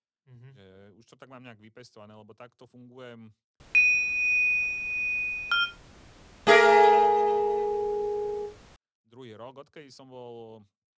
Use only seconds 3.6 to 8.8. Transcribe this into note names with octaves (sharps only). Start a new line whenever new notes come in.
D#7
F6
A3 G#4 A#4